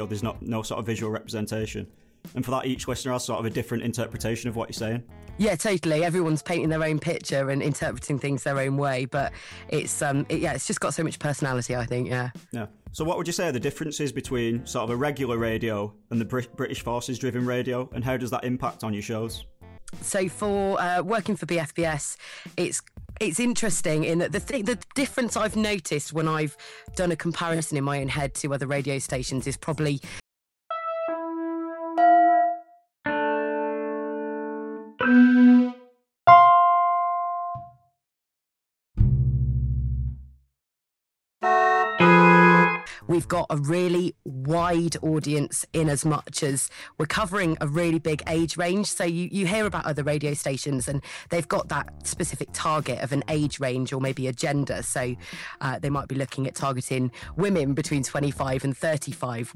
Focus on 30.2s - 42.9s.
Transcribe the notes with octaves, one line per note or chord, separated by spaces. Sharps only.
E5
E4
F5
A3 D4
B3 B4 E6 G6
F5 C6
C2 A#2
A3 F#4 E5 A#5
F3 G#4 A4 B4 G#5 C6 D#6